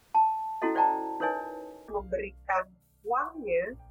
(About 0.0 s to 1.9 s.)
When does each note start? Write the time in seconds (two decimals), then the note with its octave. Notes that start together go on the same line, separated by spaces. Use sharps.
0.15 A5
0.62 C#4 E4 F#4 A4 D#5
0.75 C5 D5 D#5 G5 A5 A#5
1.20 D#4 A#4 B4 C#5 D#5 G#5